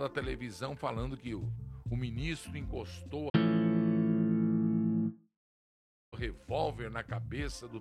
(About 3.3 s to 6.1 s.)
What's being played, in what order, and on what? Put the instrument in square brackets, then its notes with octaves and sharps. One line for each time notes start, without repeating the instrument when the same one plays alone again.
[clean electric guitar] A2 E3 F3 A3 C#4